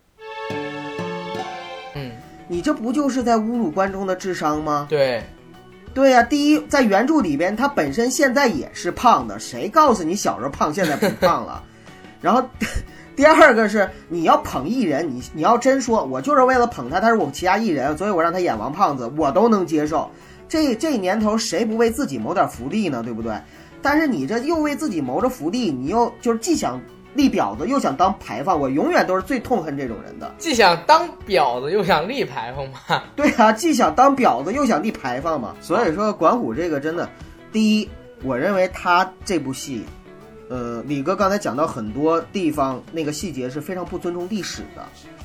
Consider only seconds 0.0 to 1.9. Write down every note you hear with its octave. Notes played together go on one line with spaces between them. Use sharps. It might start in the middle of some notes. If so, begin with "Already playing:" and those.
A4 C#5 A5
D3
F3
F4 C5 F#5 G5